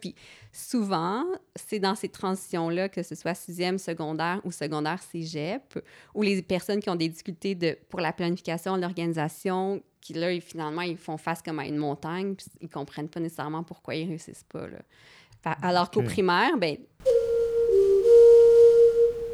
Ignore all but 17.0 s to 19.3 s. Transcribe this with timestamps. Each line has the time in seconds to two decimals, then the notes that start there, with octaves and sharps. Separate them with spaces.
17.06 C5
17.10 A#4
17.70 G4
18.03 A#4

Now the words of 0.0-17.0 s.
Puis souvent, c'est dans ces transitions-là, que ce soit sixième, secondaire ou secondaire cégep, où les personnes qui ont des difficultés de, pour la planification, l'organisation, qui là, ils- finalement, ils font face comme à une montagne, puis ils comprennent pas nécessairement pourquoi ils réussissent pas. Là. Fa- Alors qu'au primaire, ben,